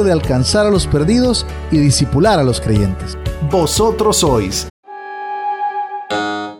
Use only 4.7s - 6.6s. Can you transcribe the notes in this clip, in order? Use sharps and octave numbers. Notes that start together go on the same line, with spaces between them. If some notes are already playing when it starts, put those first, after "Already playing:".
G4 G#5
G#2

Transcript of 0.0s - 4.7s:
de alcanzar a los perdidos y disipular a los creyentes. Vosotros sois